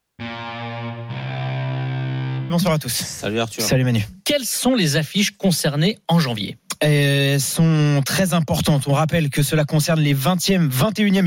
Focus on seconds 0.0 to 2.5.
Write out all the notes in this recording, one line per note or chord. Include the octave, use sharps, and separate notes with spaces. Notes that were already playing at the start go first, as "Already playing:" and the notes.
A#2
C2